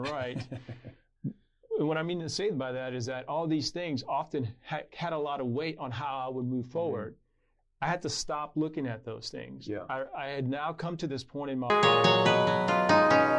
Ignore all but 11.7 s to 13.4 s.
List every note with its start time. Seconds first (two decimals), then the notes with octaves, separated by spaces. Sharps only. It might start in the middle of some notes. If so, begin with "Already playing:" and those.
Already playing: G#3 F#4 G#4
11.83 A#2 C#5
12.04 F#3 C#5
12.25 B2 B4
12.47 F#3
12.68 B2 F4
12.89 G#3 D#4
13.10 B2 C#4